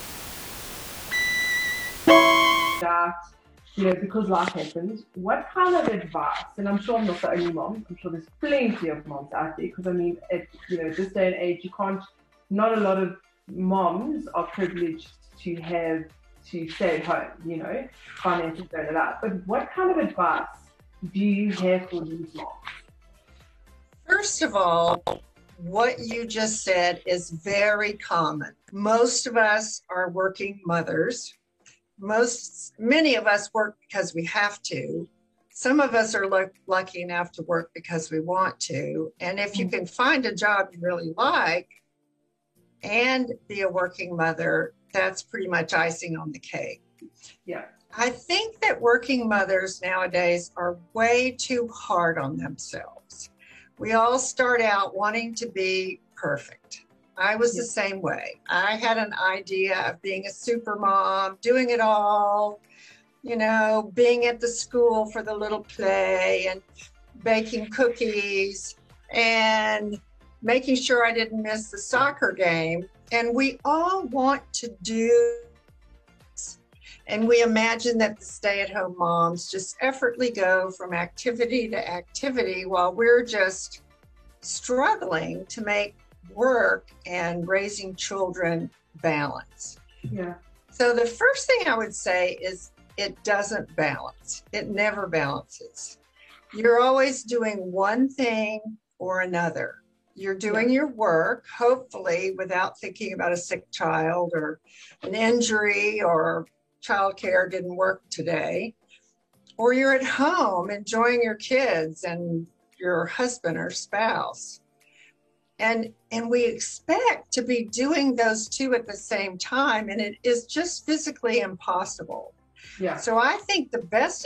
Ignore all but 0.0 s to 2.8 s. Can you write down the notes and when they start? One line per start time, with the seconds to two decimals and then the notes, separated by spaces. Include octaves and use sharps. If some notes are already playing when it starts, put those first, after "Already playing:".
1.12 B6
2.07 E4 C#5 C6 C#6